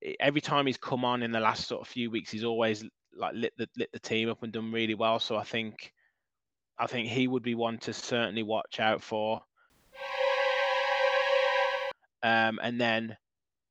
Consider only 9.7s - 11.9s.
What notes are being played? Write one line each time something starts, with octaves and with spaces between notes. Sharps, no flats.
C5 C#5 G5 G#5 A#5 B5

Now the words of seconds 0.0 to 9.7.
every time he's come on in the last sort of few weeks, he's always like lit the lit the team up and done really well. So I think I think he would be one to certainly watch out for.